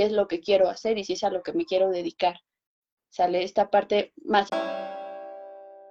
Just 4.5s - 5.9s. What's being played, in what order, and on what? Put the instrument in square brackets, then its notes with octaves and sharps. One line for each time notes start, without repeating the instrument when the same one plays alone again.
[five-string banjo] G3 C#4 E4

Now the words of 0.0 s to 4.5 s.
es lo que quiero hacer y sí es a lo que me quiero dedicar. Sale esta parte, más